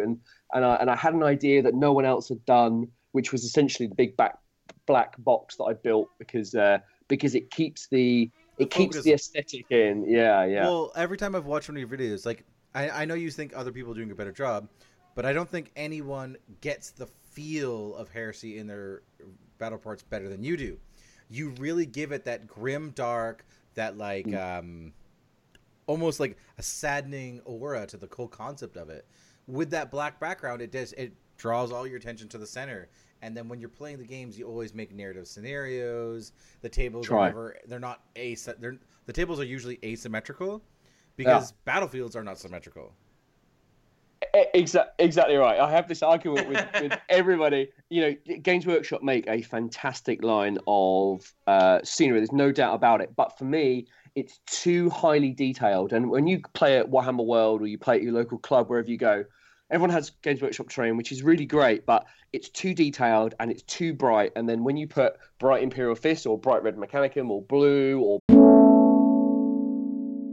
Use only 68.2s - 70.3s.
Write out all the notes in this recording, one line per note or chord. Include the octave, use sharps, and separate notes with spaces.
A3 B3 C#4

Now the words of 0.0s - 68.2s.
And and I, and I had an idea that no one else had done, which was essentially the big back black box that I built because uh, because it keeps the it keeps focus. the aesthetic in. Yeah, yeah. Well, every time I've watched one of your videos, like I, I know you think other people are doing a better job, but I don't think anyone gets the feel of heresy in their battle parts better than you do. You really give it that grim, dark, that like um, almost like a saddening aura to the whole concept of it. With that black background, it does it draws all your attention to the center. And then when you're playing the games, you always make narrative scenarios. The tables Try. are never they're not as they're the tables are usually asymmetrical because battlefields are not symmetrical. Exactly, exactly right. I have this argument with, with everybody. You know, Games Workshop make a fantastic line of uh, scenery. There's no doubt about it. But for me, it's too highly detailed. And when you play at Warhammer World or you play at your local club, wherever you go, everyone has Games Workshop terrain, which is really great. But it's too detailed and it's too bright. And then when you put bright Imperial Fist or bright red Mechanicum or blue or